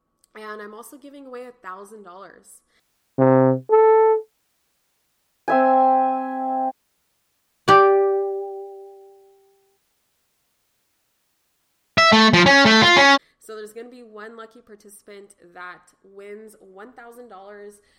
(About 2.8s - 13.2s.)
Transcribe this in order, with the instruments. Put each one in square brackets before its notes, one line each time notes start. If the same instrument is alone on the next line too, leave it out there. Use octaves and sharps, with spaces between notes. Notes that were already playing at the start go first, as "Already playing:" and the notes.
[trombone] C3
A4
[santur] C4 E5 G#5
[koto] G4 D5
[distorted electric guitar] E5
A3
F3
C#4
A3
F4
C#4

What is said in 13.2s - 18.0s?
So there's going to be one lucky participant that wins $1,000